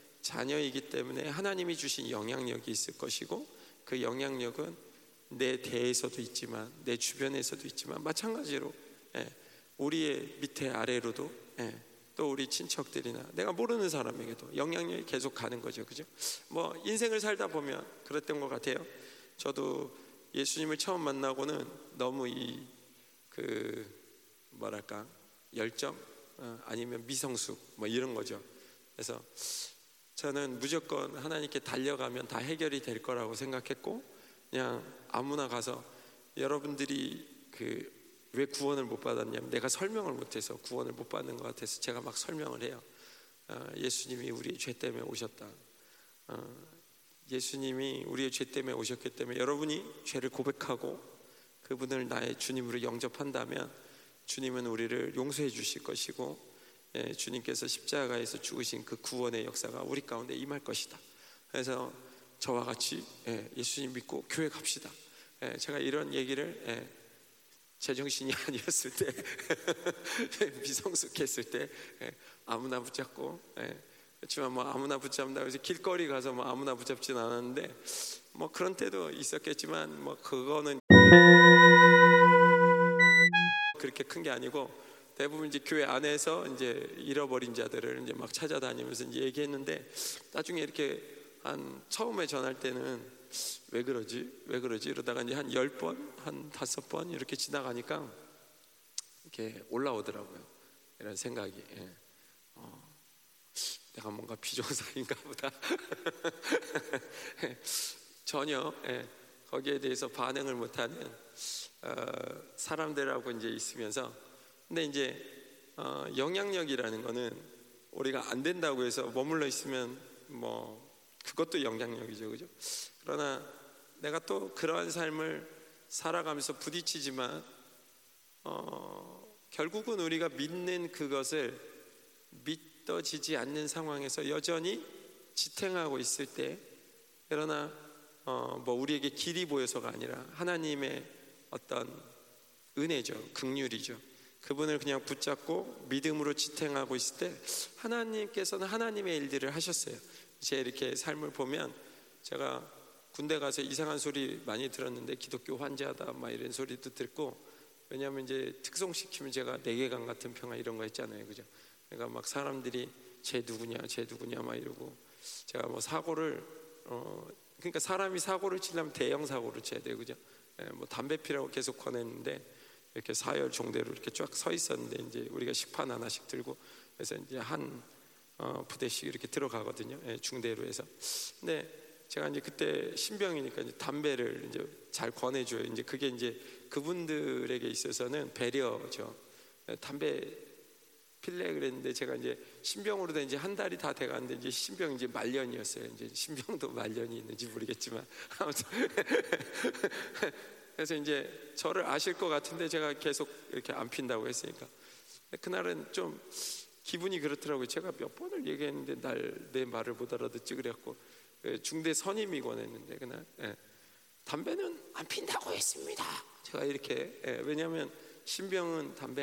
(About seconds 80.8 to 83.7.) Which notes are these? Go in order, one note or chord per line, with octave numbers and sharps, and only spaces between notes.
F#2 A2 B4 A#6
F3 A6
B6
G#5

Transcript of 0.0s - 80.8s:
자녀이기 때문에 하나님이 주신 영향력이 있을 것이고 그 영향력은 내 대에서도 있지만 내 주변에서도 있지만 마찬가지로 예, 우리의 밑에 아래로도 예, 또 우리 친척들이나 내가 모르는 사람에게도 영향력이 계속 가는 거죠, 그죠? 뭐 인생을 살다 보면 그랬던 것 같아요. 저도 예수님을 처음 만나고는 너무 이그 뭐랄까 열정 어, 아니면 미성숙 뭐 이런 거죠. 그래서 저는 무조건 하나님께 달려가면 다 해결이 될 거라고 생각했고 그냥 아무나 가서 여러분들이 그왜 구원을 못 받았냐면 내가 설명을 못해서 구원을 못 받는 것 같아서 제가 막 설명을 해요. 어, 예수님이 우리 죄 때문에 오셨다. 어, 예수님이 우리의 죄 때문에 오셨기 때문에 여러분이 죄를 고백하고 그분을 나의 주님으로 영접한다면 주님은 우리를 용서해 주실 것이고 예, 주님께서 십자가에서 죽으신 그 구원의 역사가 우리 가운데 임할 것이다. 그래서 저와 같이 예, 예수님 믿고 교회 갑시다. 예, 제가 이런 얘기를 예, 제정신이 아니었을 때 미성숙했을 때 예, 아무나 붙잡고 예, 그렇지만 뭐 아무나 붙잡는다고 해서 길거리 가서 뭐 아무나 붙잡진 않았는데 뭐 그런 때도 있었겠지만 뭐 그거는